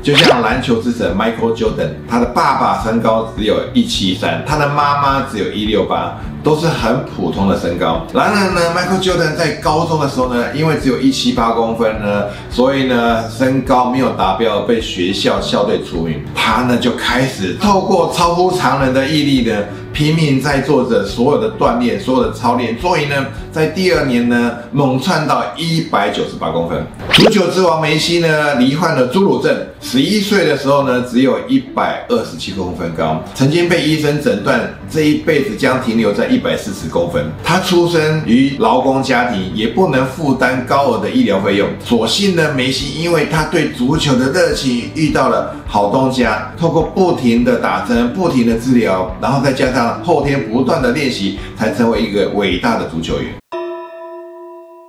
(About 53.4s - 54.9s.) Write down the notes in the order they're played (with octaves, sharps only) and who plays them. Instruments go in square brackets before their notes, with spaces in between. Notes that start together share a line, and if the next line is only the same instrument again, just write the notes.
[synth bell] F4 E5 B5